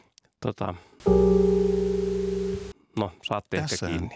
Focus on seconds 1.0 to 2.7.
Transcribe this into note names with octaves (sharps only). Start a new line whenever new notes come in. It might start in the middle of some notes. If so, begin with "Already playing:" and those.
B1 F#3 G4 G#4 A#4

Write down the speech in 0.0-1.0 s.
tota,